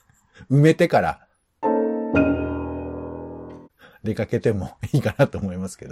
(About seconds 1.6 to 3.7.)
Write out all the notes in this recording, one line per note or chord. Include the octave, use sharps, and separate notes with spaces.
A#3 C#4 D#4 A4 C5 A5
E1 E2 D#5 F6 D#7